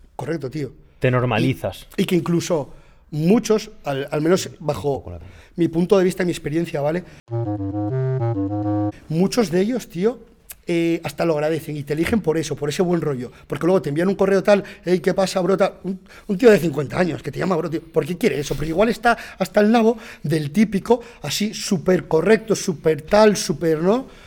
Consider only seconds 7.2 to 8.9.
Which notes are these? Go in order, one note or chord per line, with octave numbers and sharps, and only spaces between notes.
A#2
G#2
G2
G#2
C3
A#2
G2
G#2
G#2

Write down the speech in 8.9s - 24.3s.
Muchos de ellos, tío, eh, hasta lo agradecen y te eligen por eso, por ese buen rollo. Porque luego te envían un correo tal, hey, ¿qué pasa, bro? Tal. Un, un tío de 50 años que te llama, bro, tío. ¿Por qué quiere eso? Porque igual está hasta el nabo del típico, así, súper correcto, súper tal, súper, ¿no?